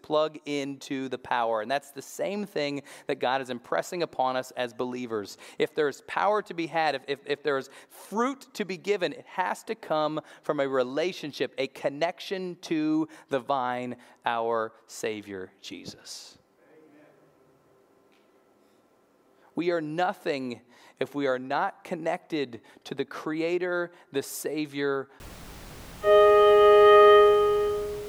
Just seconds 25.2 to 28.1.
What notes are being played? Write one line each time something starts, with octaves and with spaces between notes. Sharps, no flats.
G#4 D#5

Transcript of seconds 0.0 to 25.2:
plug into the power. And that's the same thing that God is impressing upon us as believers. If there's power to be had, if, if, if there's fruit to be given, it has to come from a relationship, a connection to the vine, our Savior, Jesus. We are nothing if we are not connected to the Creator, the Savior